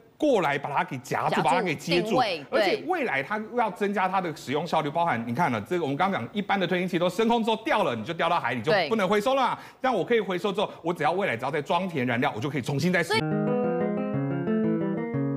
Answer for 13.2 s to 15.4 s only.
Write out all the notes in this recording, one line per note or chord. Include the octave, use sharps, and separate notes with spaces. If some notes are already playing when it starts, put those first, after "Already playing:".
Already playing: D#3
G#3
B3
F3
G#3
C4
C#3
F3
A3
E3
G3
A#3
C#3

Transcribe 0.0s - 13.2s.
过来把它给夹住，把它给接住。而且未来它要增加它的使用效率，包含你看了这个，我们刚刚讲一般的推进器都升空之后掉了，你就掉到海里就不能回收了。但我可以回收之后，我只要未来只要再装填燃料，我就可以重新再使用。